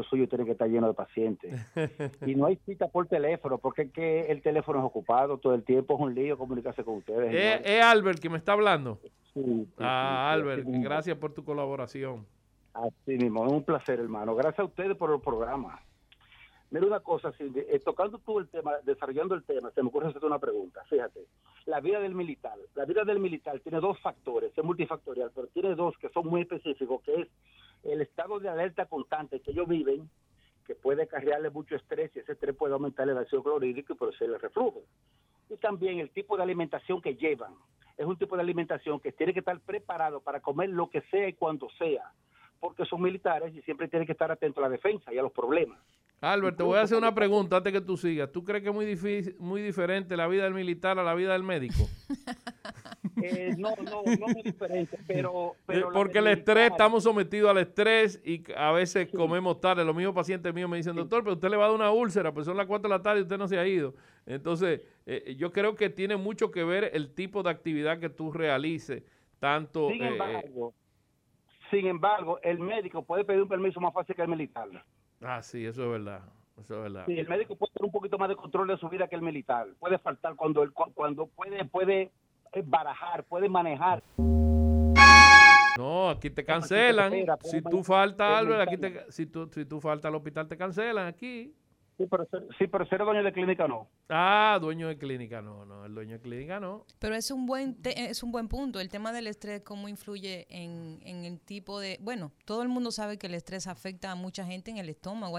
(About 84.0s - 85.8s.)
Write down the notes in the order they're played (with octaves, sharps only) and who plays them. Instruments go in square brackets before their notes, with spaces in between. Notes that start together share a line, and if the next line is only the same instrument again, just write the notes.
[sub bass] D#2
[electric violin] G#5 C#6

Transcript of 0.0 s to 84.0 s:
suyo tiene que estar lleno de pacientes. y no hay cita por teléfono, porque es que el teléfono es ocupado todo el tiempo, es un lío comunicarse con ustedes. Es, eh, Albert que me está hablando. Sí, ah, Albert, gracias por tu colaboración. Así mismo, es un placer, hermano. Gracias a ustedes por el programa. Mira una cosa, eh, tocando tú el tema, desarrollando el tema, se me ocurre hacerte una pregunta. Fíjate, la vida del militar. La vida del militar tiene dos factores, es multifactorial, pero tiene dos que son muy específicos, que es el estado de alerta constante que ellos viven, que puede cargarle mucho estrés y ese estrés puede aumentar el ácido clorhídrico y producir el reflujo. Y también el tipo de alimentación que llevan. Es un tipo de alimentación que tiene que estar preparado para comer lo que sea y cuando sea, porque son militares y siempre tienen que estar atentos a la defensa y a los problemas. Albert, te voy a hacer una pregunta antes que tú sigas. ¿Tú crees que es muy, difícil, muy diferente la vida del militar a la vida del médico? Eh, no, no, no muy diferente, pero... Eh, porque el estrés, estamos sometidos al estrés y a veces comemos tarde. Los mismos pacientes míos me dicen, doctor, pero usted le va a dar una úlcera, pues son las 4 de la tarde y usted no se ha ido. Entonces, eh, yo creo que tiene mucho que ver el tipo de actividad que tú realices, tanto... Sin embargo, sin embargo el médico puede pedir un permiso más fácil que el militar. Ah, sí, eso es verdad. Eso es verdad. Sí, el médico puede tener un poquito más de control de su vida que el militar. Puede faltar cuando él, cuando puede puede eh, barajar, puede manejar.